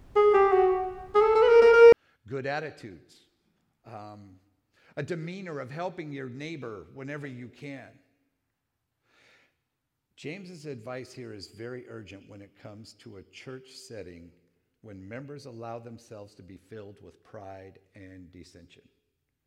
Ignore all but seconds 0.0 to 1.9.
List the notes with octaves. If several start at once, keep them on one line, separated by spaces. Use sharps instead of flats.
G#4
G4
F#4
G#4
A4
A4
B4
A#4
A#4
A#4